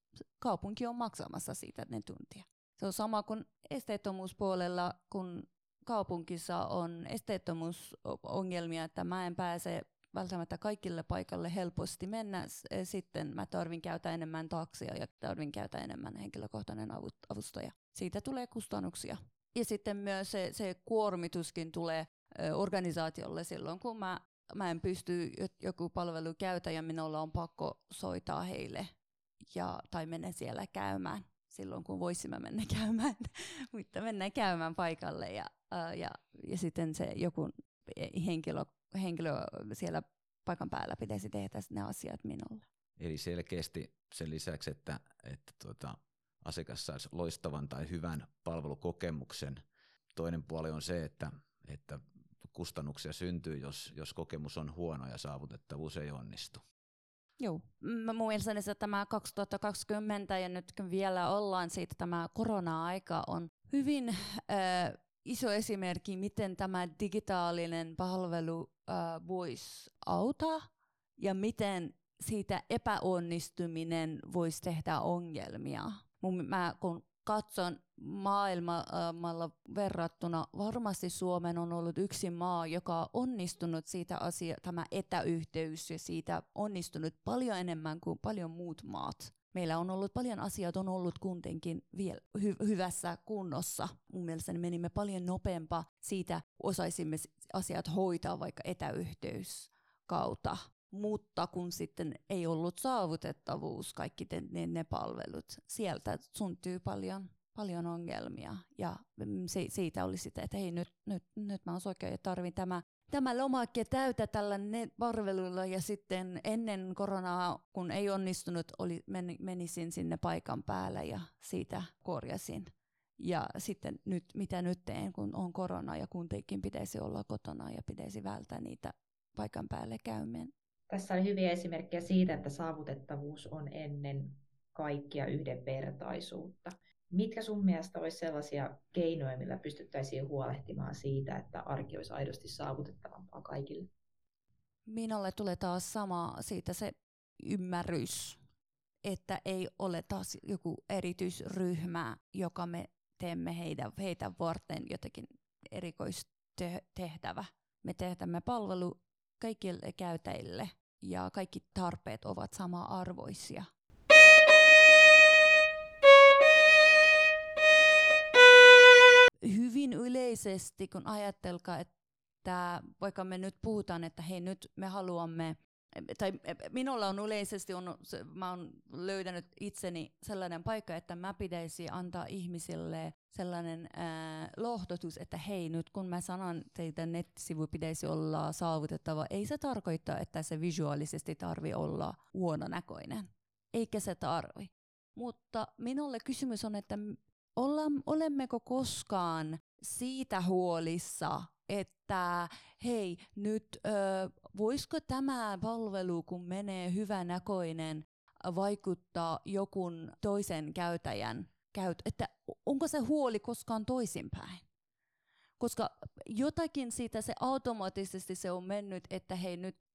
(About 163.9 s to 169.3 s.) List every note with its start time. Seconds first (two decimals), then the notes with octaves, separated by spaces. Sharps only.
164.10 D#5
164.48 D#5
166.03 C#5
166.41 D#5
167.58 D#5
168.34 B4